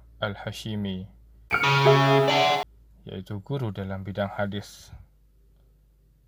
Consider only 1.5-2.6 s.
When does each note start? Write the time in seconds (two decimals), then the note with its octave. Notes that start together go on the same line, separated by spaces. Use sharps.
1.51 F6 C#7 D7
1.64 C#3
1.85 G#4 E5
2.28 D5 F#5